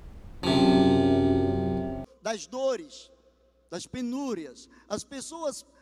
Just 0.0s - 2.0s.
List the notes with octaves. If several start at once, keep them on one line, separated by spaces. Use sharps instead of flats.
F#2 C3 F3